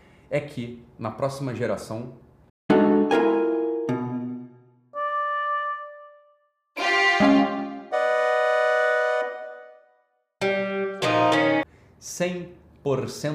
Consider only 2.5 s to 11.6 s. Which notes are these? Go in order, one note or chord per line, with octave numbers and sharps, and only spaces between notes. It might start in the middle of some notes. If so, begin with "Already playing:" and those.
G#3 D4 D#4 F#4 A4
E4 F4 A#4 G#5
B2
D5
F4 G4 D7
G#3 C#4 F5
B4 D5 D#5 F#5
G3
A#2 F3 A#3 D#4
D#3 C#4